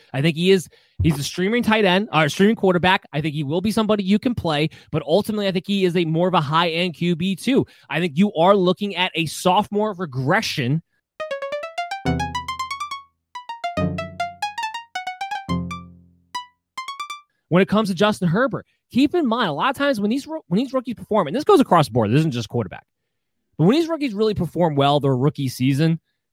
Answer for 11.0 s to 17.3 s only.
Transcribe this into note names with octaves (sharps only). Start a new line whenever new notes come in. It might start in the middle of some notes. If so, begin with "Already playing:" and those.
D#5
C#5
C#5
D5
E5
F5
G5
E2 C3 E3 F#5
G#5
B5
C6
C6
C#6
D6
C#6
B5
A#5
F5
F#2 D3 F3 D#5
E5
F5
G#5
A#5
A5
A#5
F#5
F#5
G5
G#5
G5
F2 C3 F3 C6
D6
B5
C6
C#6
D6
D6